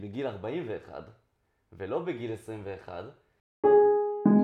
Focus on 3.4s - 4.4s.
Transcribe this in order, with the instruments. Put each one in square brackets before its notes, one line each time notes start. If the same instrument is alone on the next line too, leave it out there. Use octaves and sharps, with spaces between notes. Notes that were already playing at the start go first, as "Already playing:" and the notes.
[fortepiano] G#4
G#3